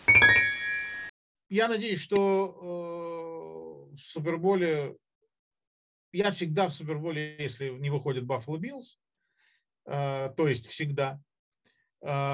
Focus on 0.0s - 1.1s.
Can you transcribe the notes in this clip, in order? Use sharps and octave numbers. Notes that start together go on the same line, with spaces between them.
C#7
D7
G#6
A#6
D7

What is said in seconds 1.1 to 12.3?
я надеюсь, что э, в Суперболе я всегда в Суперболе, если не выходит Баффало Биллс, э, то есть всегда, э,